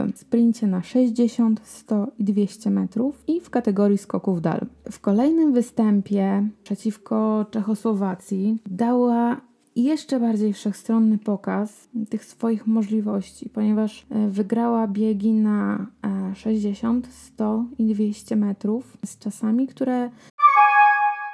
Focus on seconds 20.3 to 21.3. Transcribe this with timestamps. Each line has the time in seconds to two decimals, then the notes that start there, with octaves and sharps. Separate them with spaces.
20.40 D6
20.48 C#6
20.56 G#5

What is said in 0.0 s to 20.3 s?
sprincie na 60, 100 i 200 metrów i w kategorii skoków dal. W kolejnym występie przeciwko Czechosłowacji dała jeszcze bardziej wszechstronny pokaz tych swoich możliwości, ponieważ e, wygrała biegi na 60, e, 100 i 200 metrów z czasami, które